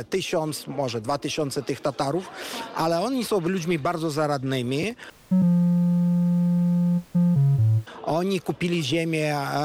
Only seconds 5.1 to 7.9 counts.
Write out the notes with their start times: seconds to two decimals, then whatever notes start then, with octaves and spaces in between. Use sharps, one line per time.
5.31 F#3
5.42 F3
7.15 F3
7.36 C#3
7.58 A2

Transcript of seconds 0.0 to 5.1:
Tysiąc, może dwa tysiące tych Tatarów, ale oni są ludźmi bardzo zaradnymi.